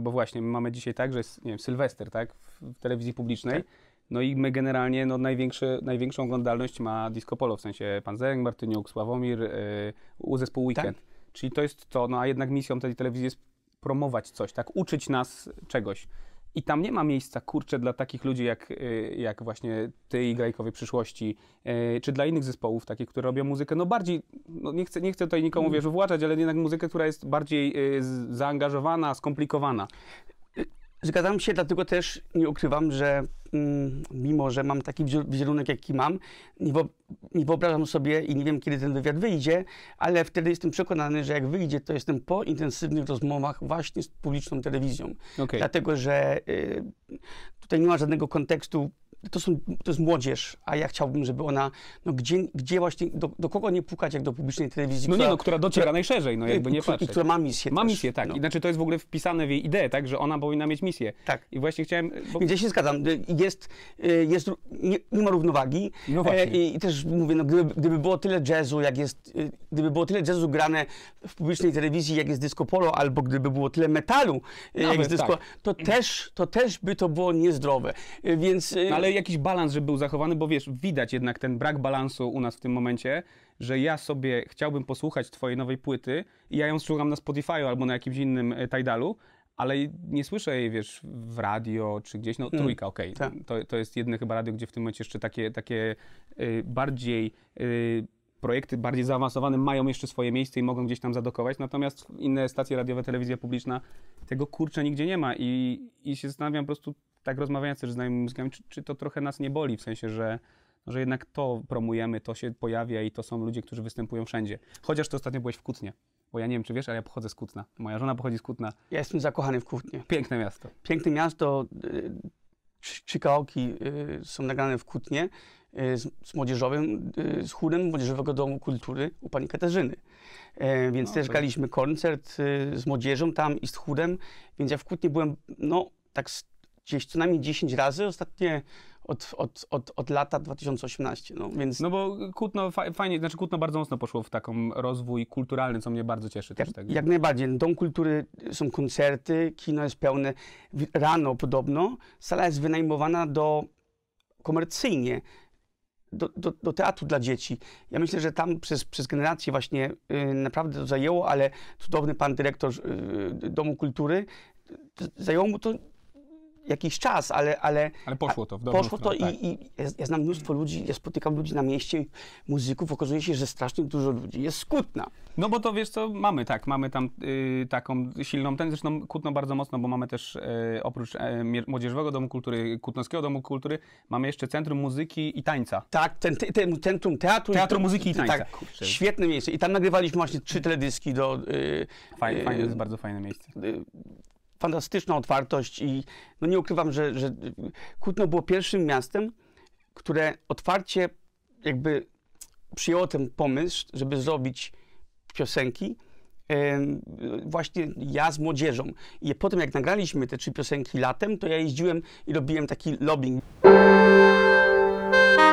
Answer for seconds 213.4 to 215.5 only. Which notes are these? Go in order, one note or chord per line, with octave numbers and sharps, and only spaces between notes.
G3 G4 A4 C5
C5
D#4